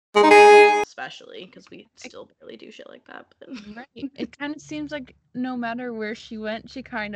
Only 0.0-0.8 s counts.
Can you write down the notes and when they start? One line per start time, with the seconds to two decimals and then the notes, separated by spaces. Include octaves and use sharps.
0.16 G#3
0.23 D#4
0.31 G#4